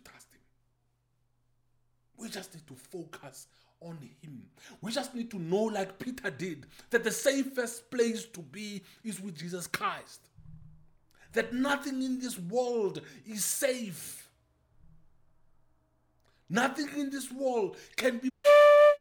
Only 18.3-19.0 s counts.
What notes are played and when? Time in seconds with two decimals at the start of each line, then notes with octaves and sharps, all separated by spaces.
18.45 D5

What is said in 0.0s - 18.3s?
trust Him. We just need to focus on Him. We just need to know, like Peter did, that the safest place to be is with Jesus Christ. That nothing in this world is safe. Nothing in this world can be